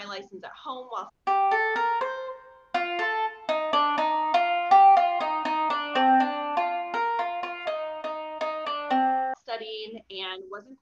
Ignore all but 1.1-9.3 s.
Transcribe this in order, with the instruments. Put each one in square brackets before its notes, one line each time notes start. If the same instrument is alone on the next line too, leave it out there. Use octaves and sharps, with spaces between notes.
[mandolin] G4
A4
A#4
C5
F4
A4
D#4
D4
D#4
F4
G4
F4
D#4
D#4
D4
C4
D4
F4
A#4
F4
F4
D#4
D#4
D#4
D4
C4